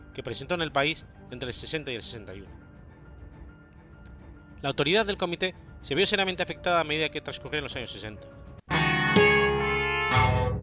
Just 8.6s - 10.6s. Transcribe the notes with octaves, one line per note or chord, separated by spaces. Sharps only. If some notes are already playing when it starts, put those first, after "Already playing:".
C#2 D#3 F3 F#4
G#4 C#5
F4 A4
C2 F2 G#2 B2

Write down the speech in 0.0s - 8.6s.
que presentó en el país entre el 60 y el 61. La autoridad del comité se vio seriamente afectada a medida que transcurrieron los años 60,